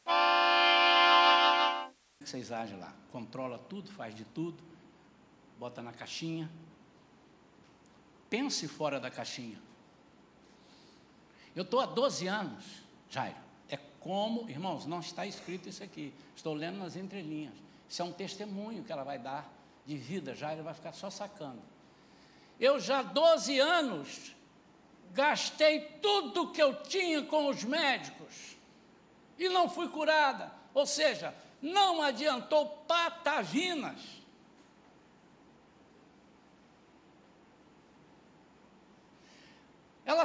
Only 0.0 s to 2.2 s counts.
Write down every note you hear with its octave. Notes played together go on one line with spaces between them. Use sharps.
C4 D4 F4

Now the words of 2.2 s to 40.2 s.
que vocês agem lá. Controla tudo, faz de tudo, bota na caixinha. Pense fora da caixinha. Eu estou há 12 anos, Jairo. Como, irmãos, não está escrito isso aqui. Estou lendo nas entrelinhas. Isso é um testemunho que ela vai dar de vida. Jairo vai ficar só sacando. Eu já há 12 anos gastei tudo que eu tinha com os médicos e não fui curada. Ou seja, não adiantou patavinas. Ela